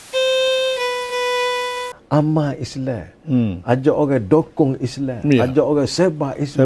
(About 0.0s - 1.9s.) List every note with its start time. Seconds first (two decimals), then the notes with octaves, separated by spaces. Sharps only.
0.13 C5
0.78 B4
1.11 B4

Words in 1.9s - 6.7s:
amal Islam. Hmm. Ajak orang dokong Islam. Ya. Ajak orang sebab Islam.